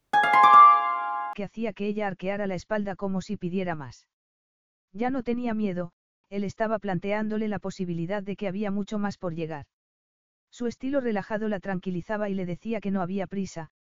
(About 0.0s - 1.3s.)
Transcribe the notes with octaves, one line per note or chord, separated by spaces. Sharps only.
G#5
F5
C6
D6
F5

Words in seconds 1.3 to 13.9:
que hacía que ella arqueara la espalda como si pidiera más. Ya no tenía miedo, él estaba planteándole la posibilidad de que había mucho más por llegar. Su estilo relajado la tranquilizaba y le decía que no había prisa,